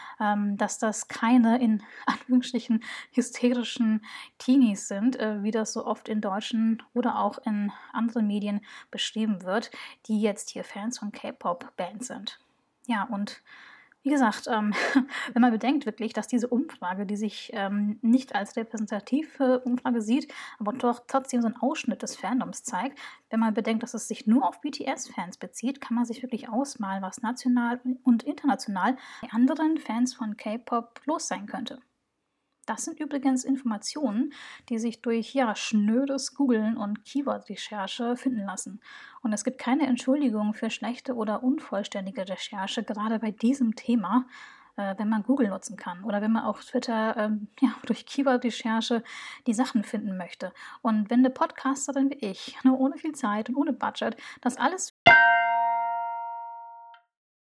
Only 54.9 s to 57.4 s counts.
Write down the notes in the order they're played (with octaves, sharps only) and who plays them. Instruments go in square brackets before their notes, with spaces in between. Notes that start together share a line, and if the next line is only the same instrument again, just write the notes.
[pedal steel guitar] F5 A#5 G6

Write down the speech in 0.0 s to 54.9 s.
ähm, dass das keine in Anführungsstrichen hysterischen Teenies sind, äh, wie das so oft in deutschen oder auch in anderen Medien beschrieben wird, die jetzt hier Fans von K-Pop-Bands sind. Ja, und Wie gesagt, ähm, wenn man bedenkt wirklich, dass diese Umfrage, die sich ähm, nicht als repräsentative Umfrage sieht, aber doch trotzdem so einen Ausschnitt des Fandoms zeigt, wenn man bedenkt, dass es sich nur auf BTS-Fans bezieht, kann man sich wirklich ausmalen, was national und international bei anderen Fans von K-Pop los sein könnte. Das sind übrigens Informationen, die sich durch ja, schnödes Googlen und Keyword-Recherche finden lassen. Und es gibt keine Entschuldigung für schlechte oder unvollständige Recherche, gerade bei diesem Thema äh, wenn man Google nutzen kann oder wenn man auf Twitter ähm, ja, durch Keyword-Recherche die Sachen finden möchte. Und wenn eine Podcasterin wie ich, nur ohne viel Zeit und ohne Budget, das alles